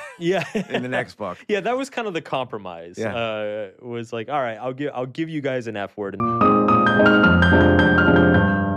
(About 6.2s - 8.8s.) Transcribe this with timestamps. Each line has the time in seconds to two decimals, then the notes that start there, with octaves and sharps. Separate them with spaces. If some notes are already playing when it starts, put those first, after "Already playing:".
Already playing: A#2 D6
6.41 G#3 C4 D#4 D#6
6.68 A#2 D#6
6.86 G6
6.96 G#3 C4 D#4
7.06 F6
7.23 F2 F6
7.42 G6
7.51 C3 F3 G#3 D4
7.61 G6
7.79 F2 G6
7.98 F6
8.07 C3 F3 G#3 D4
8.16 G6
8.34 G2 G6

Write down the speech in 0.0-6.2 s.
Yeah. in the next book. Yeah, that was kind of the compromise. Yeah. Uh, was like, all right, I'll give I'll give you guys an F word in